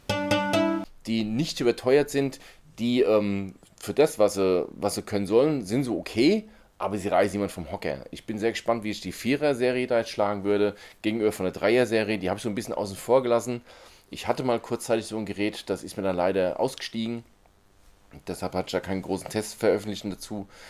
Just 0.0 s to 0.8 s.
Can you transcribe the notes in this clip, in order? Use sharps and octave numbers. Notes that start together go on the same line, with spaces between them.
D4
D4
E4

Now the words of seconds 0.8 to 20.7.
die nicht überteuert sind, die ähm, für das, was sie, was sie können sollen, sind so okay, aber sie reißen jemand vom Hocker. Ich bin sehr gespannt, wie ich die Vierer-Serie da jetzt schlagen würde, gegenüber von der Dreier-Serie. Die habe ich so ein bisschen außen vor gelassen. Ich hatte mal kurzzeitig so ein Gerät, das ist mir dann leider ausgestiegen. Deshalb hatte ich da keinen großen Test veröffentlichen dazu,